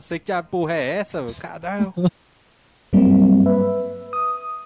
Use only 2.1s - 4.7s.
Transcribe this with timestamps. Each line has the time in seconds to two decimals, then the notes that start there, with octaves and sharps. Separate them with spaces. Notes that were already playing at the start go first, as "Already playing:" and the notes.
2.93 G2 F#3 G3 A#3 C4
3.46 B4 E5
4.13 D#6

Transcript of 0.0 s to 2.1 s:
Sei que a porra é essa, mano. Cada